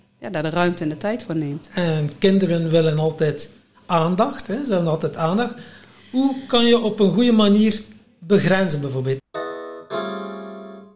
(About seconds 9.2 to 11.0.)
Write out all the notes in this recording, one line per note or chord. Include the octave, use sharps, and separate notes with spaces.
E2 D#5 F#5 A5
G3 A3 C4 C#4 F4 G#4